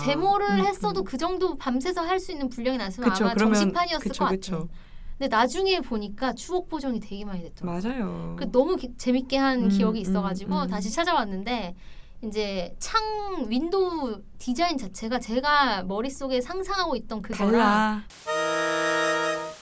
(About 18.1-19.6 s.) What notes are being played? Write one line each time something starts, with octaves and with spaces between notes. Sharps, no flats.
E3 A#4 D#5